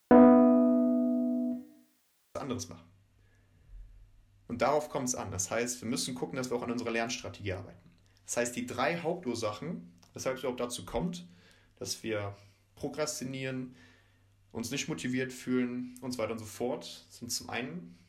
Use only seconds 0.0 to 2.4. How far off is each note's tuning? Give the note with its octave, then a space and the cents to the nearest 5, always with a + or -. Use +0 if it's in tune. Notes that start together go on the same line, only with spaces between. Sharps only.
B3 +0 D4 +45 E5 +0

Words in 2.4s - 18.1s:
anderes machen. Und darauf kommt es an. Das heißt, wir müssen gucken, dass wir auch an unserer Lernstrategie arbeiten. Das heißt, die drei Hauptursachen, weshalb es überhaupt dazu kommt, dass wir prokrastinieren, uns nicht motiviert fühlen und so weiter und so fort, sind zum einen